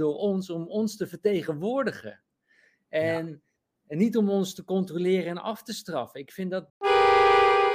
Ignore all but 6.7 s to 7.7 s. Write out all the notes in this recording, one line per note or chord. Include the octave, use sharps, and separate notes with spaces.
G4 G#4 A#4 B4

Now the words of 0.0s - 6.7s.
door ons om ons te vertegenwoordigen. En, en niet om ons te controleren en af te straffen. Ik vind dat